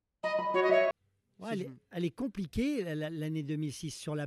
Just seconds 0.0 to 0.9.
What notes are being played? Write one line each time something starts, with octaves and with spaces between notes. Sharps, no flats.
D#5 B5
B5
F#4 C#5
D#5
C#5 E5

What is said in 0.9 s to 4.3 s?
Ouais, Si elle, je est, me- elle est compliquée, la- la- l'année 2006, sur la